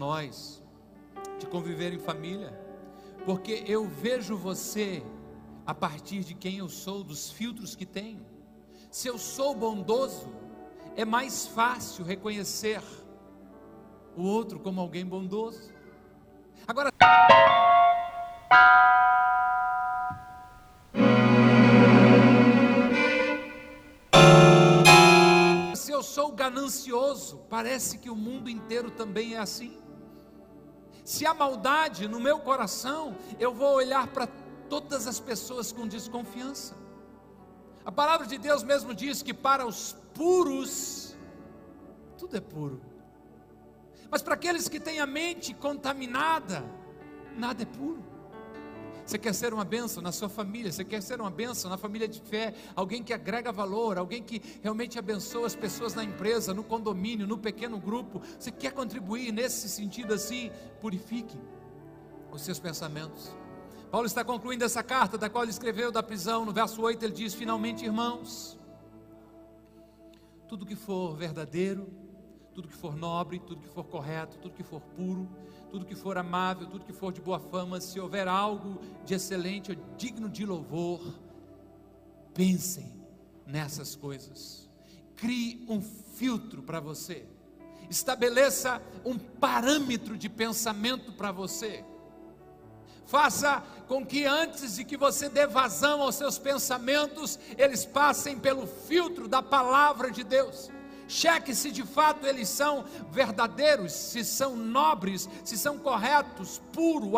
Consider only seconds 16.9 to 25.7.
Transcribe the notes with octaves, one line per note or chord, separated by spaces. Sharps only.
F#5 A#5 D#6 F6
C#5 E5 A#5 C6
F5 C#6
F#5 B5 D#6 F6 G6 G#6
B2 G#3 A#3 B3 C#4 B4
D4 B4 C5
D#3 F3 F#3 A3 F4
F3 E4 F#4 G#5 C6 D#6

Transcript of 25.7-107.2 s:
se eu sou ganancioso, parece que o mundo inteiro também é assim. Se há maldade no meu coração, eu vou olhar para todas as pessoas com desconfiança. A palavra de Deus mesmo diz que para os puros, tudo é puro. Mas para aqueles que têm a mente contaminada, nada é puro. Você quer ser uma bênção na sua família, você quer ser uma bênção na família de fé, alguém que agrega valor, alguém que realmente abençoa as pessoas na empresa, no condomínio, no pequeno grupo. Você quer contribuir nesse sentido assim? Purifique os seus pensamentos. Paulo está concluindo essa carta, da qual ele escreveu da prisão, no verso 8 ele diz: Finalmente, irmãos, tudo que for verdadeiro, tudo que for nobre, tudo que for correto, tudo que for puro, tudo que for amável, tudo que for de boa fama, se houver algo de excelente ou digno de louvor, pensem nessas coisas. Crie um filtro para você. Estabeleça um parâmetro de pensamento para você. Faça com que antes de que você dê vazão aos seus pensamentos, eles passem pelo filtro da palavra de Deus. Cheque se de fato eles são verdadeiros, se são nobres, se são corretos, puro,